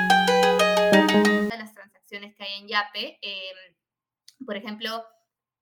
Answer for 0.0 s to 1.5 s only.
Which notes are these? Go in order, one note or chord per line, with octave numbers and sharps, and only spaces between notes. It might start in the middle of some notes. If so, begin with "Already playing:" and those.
Already playing: F#3 G#4
G5
B4
G#4
D#5
G#4
G3 D#4
D#4
G#3
D#4